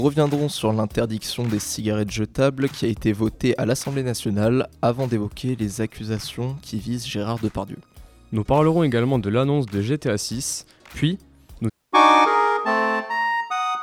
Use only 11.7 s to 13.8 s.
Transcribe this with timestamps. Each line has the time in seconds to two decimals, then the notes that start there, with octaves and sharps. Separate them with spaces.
11.94 D4 D#4 F#4 G#5 C#6 D6
12.26 G#4 A#4
12.66 A3 C4 A5
13.10 A#5
13.51 F#5 D#6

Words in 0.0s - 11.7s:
reviendrons sur l'interdiction des cigarettes jetables qui a été votée à l'Assemblée nationale avant d'évoquer les accusations qui visent Gérard Depardieu. Nous parlerons également de l'annonce de GTA 6, puis nous